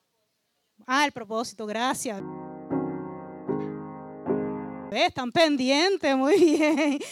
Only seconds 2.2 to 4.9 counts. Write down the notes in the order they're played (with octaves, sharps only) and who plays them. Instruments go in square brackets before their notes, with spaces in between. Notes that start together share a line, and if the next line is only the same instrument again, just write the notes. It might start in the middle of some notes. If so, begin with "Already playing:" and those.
Already playing: [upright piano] F2 D#3 F#3
F2 D#3 F#3 C#4
F2 D#3 G#3
F2 D#3 G#3